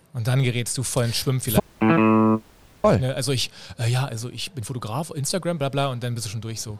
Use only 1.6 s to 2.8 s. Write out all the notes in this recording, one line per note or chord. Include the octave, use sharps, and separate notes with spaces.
A2
E3
A2